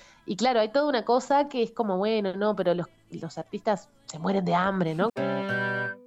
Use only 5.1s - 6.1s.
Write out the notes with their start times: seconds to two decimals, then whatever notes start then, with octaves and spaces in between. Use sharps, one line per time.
5.17 C3 G3 C#4
5.49 B2 G6